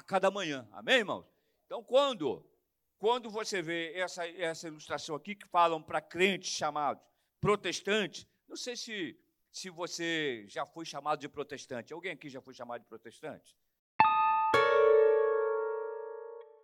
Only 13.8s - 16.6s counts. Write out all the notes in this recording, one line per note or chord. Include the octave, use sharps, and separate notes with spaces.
A5 D#6
A4 A#4 C#5 D5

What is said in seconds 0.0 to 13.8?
cada manhã. Amém, irmãos? Então, quando quando você vê essa, essa ilustração aqui que falam para crentes chamados protestantes, não sei se, se você já foi chamado de protestante. Alguém aqui já foi chamado de protestante?